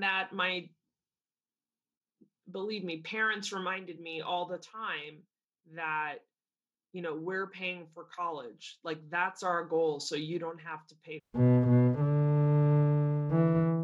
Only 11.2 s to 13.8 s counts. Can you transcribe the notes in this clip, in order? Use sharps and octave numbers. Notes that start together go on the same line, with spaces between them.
B2
B2
D3
E3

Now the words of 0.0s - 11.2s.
that my believe me parents reminded me all the time that you know we're paying for college. Like that's our goal so you don't have to pay